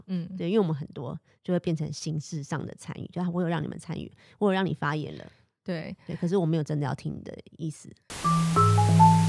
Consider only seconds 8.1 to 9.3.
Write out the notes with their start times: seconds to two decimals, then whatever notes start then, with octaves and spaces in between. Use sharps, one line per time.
8.24 E3 D6
8.56 G#2 E6
8.78 G#5
8.88 E3
8.99 A5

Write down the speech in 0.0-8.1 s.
嗯，对，因为我们很多就会变成形式上的参与，就我有让你们参与，我有让你发言了。对对，可是我没有真的要听你的意思。